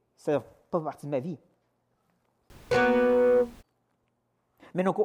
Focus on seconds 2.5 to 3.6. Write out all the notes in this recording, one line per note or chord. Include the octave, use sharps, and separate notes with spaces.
A#3 B3 F#4 B4